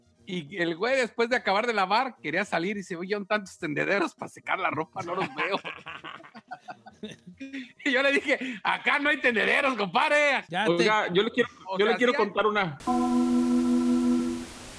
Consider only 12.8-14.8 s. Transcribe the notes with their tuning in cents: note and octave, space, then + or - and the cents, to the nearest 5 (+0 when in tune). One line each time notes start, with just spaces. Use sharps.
B3 +0 E4 +40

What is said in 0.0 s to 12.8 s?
Y el güey, después de acabar de lavar, quería salir y oye, un tantos tendederos para secar la ropa, no los veo. y yo le dije, acá no hay tendederos, compadre. Oiga, yo le quiero, O yo sea, le quiero contar una.